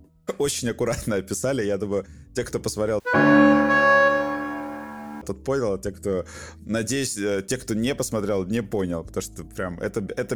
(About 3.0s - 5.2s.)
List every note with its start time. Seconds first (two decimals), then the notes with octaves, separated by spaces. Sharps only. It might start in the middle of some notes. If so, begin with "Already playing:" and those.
3.06 B4
3.13 D2 D3 A3 C#5
3.69 C#5